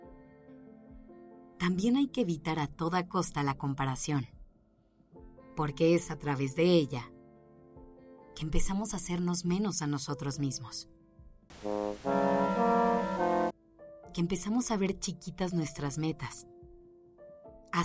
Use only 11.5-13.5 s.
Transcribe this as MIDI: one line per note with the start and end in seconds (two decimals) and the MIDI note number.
11.64 11.90 44
12.05 12.45 49
12.05 13.16 52
12.05 13.16 54
12.05 13.16 55
12.56 13.00 58
13.17 13.47 47
13.17 13.47 53
13.17 13.47 57
13.17 13.47 63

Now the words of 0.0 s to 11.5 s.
También hay que evitar a toda costa la comparación, porque es a través de ella que empezamos a hacernos menos a nosotros mismos,